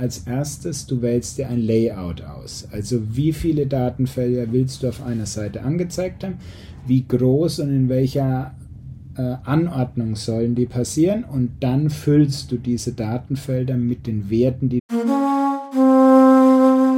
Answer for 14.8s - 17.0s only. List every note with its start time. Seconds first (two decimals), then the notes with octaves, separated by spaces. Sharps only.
14.90 A#3
15.07 C#4
15.73 C4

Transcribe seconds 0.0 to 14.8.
Als erstes, du wählst dir ein Layout aus. Also wie viele Datenfelder willst du auf einer Seite angezeigt haben? Wie groß und in welcher äh, Anordnung sollen die passieren und dann füllst du diese Datenfelder mit den Werten, die